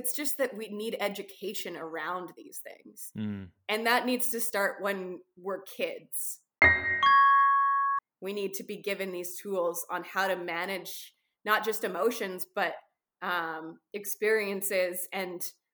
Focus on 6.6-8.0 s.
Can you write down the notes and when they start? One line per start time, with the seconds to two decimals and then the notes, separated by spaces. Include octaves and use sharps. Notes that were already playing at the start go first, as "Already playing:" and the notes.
6.62 A#6 C7
7.03 C#6 G#6